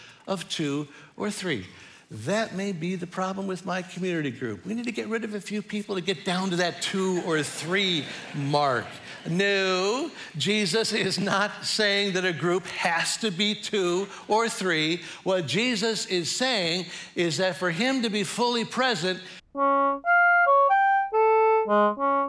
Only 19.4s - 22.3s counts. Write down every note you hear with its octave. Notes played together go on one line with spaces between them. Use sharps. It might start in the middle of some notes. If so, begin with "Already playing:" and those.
C#4
F5
C#5
G5
A4
G#3
C#4